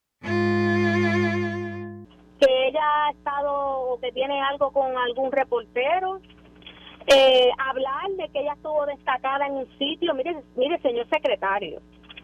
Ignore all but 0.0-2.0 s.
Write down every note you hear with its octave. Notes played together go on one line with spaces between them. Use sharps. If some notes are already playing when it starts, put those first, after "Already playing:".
G#2 F4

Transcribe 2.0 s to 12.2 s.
que ella ha estado o que tiene algo con algún reportero, eh, hablar de que ella estuvo destacada en un sitio. Mire, mire, señor secretario,